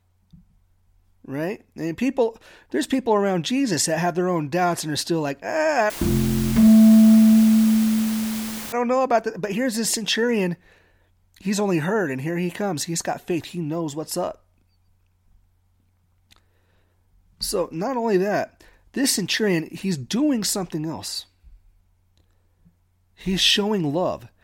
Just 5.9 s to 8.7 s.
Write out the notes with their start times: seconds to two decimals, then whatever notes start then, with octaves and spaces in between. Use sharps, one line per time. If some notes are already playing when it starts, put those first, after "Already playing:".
6.01 F1 F4
6.56 A3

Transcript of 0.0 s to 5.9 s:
right? And people, there's people around Jesus that have their own doubts and are still like, ah, I